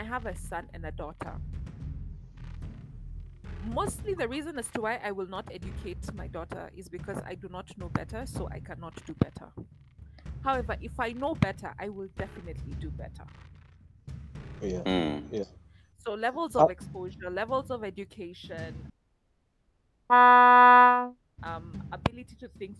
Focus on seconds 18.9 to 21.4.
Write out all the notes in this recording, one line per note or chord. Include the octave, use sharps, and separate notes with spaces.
B3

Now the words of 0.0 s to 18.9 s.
have a son and a daughter, mostly the reason as to why I will not educate my daughter is because I do not know better, so I cannot do better. However, if I know better, I will definitely do better. Yeah. Mm. So levels of exposure, levels of education,